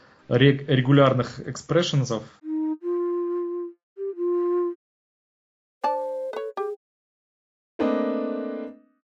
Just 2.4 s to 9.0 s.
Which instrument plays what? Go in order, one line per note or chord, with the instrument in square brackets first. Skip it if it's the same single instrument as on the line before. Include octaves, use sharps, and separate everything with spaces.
[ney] D#4
F4
G4
F4
[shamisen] D4 D5 A5 [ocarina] C5
[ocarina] A4 [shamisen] B4 C#5
[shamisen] G4 [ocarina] G#4
[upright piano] A3 A#3 C4 D4 B4 D#5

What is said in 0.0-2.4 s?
регулярных экспрессионсов,